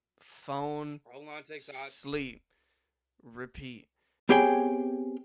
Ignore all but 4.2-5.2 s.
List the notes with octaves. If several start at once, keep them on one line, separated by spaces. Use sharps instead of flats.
B3 C4 G4 G#4 C#5 G5